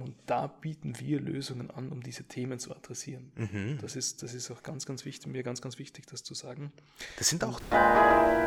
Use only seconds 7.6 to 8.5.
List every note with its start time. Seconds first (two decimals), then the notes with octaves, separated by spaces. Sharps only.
7.72 A#2 G#3 B4 G5
7.95 E4 G#4 D5
8.10 E4 G5